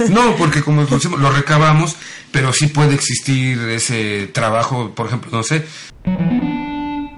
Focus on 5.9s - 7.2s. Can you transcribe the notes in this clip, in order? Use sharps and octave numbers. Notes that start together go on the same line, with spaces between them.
F#3
E3
B3
D4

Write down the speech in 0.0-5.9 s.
No, porque como lo recabamos, pero sí puede existir ese trabajo, por ejemplo, no sé,